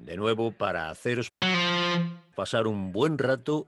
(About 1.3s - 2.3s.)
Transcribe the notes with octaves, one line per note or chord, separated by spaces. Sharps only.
F#3
F3